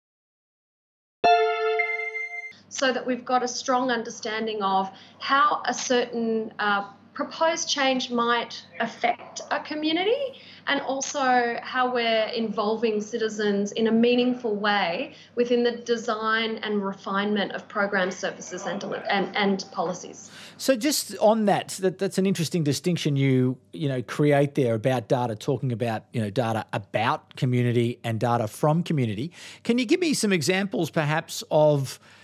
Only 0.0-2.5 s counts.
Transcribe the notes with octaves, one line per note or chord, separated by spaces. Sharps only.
A4 F5
C7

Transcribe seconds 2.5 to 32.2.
so that we've got a strong understanding of how a certain uh, proposed change might affect a community and also how we're involving citizens in a meaningful way within the design and refinement of program services and, and, and policies. So just on that, that, that's an interesting distinction you you know create there about data, talking about you know data about community and data from community. Can you give me some examples, perhaps, of